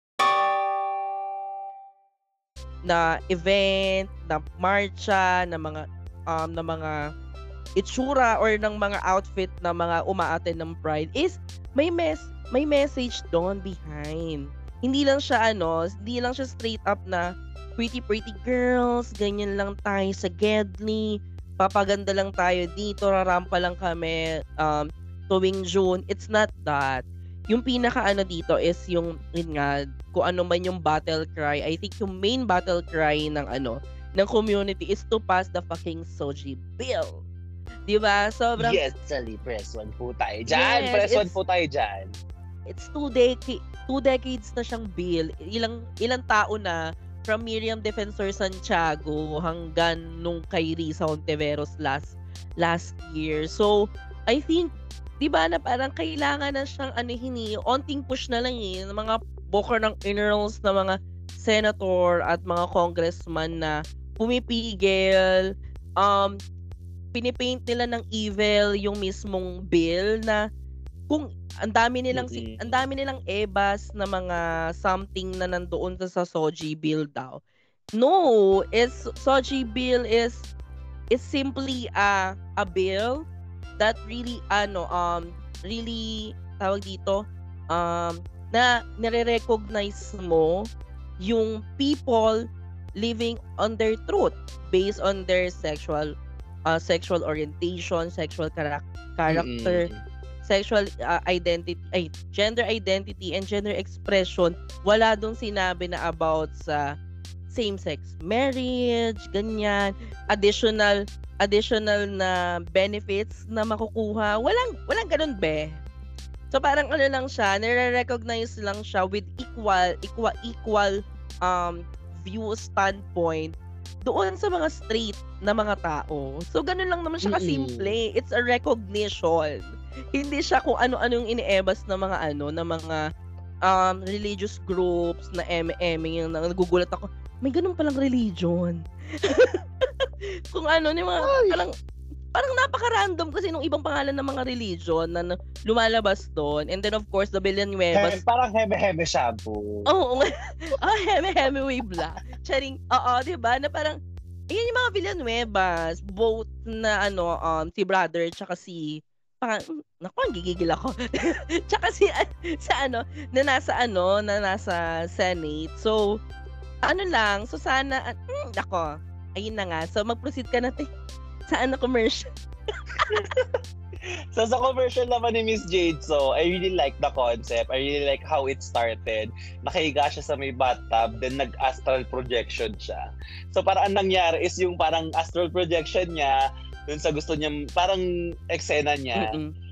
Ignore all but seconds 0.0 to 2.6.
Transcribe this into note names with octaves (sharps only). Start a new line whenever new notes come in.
G4 D5 C#6 D#6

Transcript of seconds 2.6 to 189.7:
na event, na marcha, na mga um na mga itsura or ng mga outfit na mga umaaten ng Pride is may mes may message doon behind. Hindi lang siya ano, hindi lang siya straight up na pretty pretty girls, ganyan lang tayo sa Gedli, papaganda lang tayo dito, rarampa lang kami um, tuwing June. It's not that. Yung pinaka ano dito is yung, yun nga, kung ano man yung battle cry. I think yung main battle cry ng ano, ng community is to pass the fucking Soji bill. Di ba? Sobrang Yes, Sally, press one po tayo dyan. Yes, press one po tayo dyan. It's two decades two decades na siyang bill. Ilang ilang tao na from Miriam Defensor Santiago hanggang nung kay Risa Ontiveros last last year. So, I think 'di ba na parang kailangan na siyang ano hini, onting push na lang eh ng mga booker ng innerals na mga senator at mga congressman na pumipigil um pinipaint nila ng evil yung mismong bill na kung ang dami nilang si, Mm-mm. ang dami nilang ebas na mga something na nandoon sa, sa Soji bill daw. No, it's Soji bill is is simply a a bill that really ano um really tawag dito um na nire-recognize mo yung people living on their truth based on their sexual uh, sexual orientation, sexual chara- character, Mm-mm. Sexual uh, identity, ay, gender identity and gender expression. Wala dong sinabi na about sa same-sex marriage, ganyan, additional additional na benefits na makukuha. Walang walang ganun be. So parang ano lang siya, nire-recognize lang siya with equal equal equal um view standpoint doon sa mga straight na mga tao. So ganun lang naman siya kasimple. It's a recognition. Hindi siya kung ano-ano yung iniebas ng mga ano, ng mga um, religious groups na MM yung nagugulat ako. May ganun palang religion. kung ano, yung mga Ay. parang parang napaka-random kasi nung ibang pangalan ng mga religion na na- lumalabas doon. And then of course, the Villanuevas Hem, parang heme-heme shampoo. Oo nga. ah, Heme Hemingway Black. Charing, oo, di ba? Na parang, ayan yung mga Villanuevas, both na ano, um, si brother tsaka si, parang, naku, ang gigigil ako. tsaka si, sa ano, na nasa ano, na nasa Senate. So, ano lang, so sana, mm, ako, ayun na nga. So, mag-proceed ka natin sa ano commercial. So sa commercial naman ni Miss Jade, so I really like the concept. I really like how it started. Nakahiga siya sa may bathtub, then nag-astral projection siya. So parang ang nangyari is yung parang astral projection niya, dun sa gusto niya, parang eksena niya. Mm-mm.